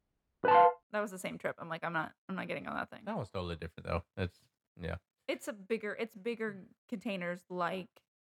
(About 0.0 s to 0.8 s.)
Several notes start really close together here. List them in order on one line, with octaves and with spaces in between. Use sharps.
B4 A5 C6 F5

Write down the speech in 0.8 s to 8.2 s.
That was the same trip. I'm like, I'm not I'm not getting on that thing. that was totally different though. It's yeah, It's a bigger it's bigger containers like